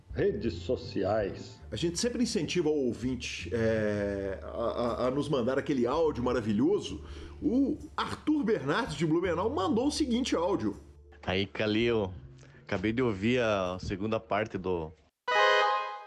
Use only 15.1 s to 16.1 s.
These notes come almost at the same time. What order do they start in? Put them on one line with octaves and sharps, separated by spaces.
B4 D#5 G#4 C5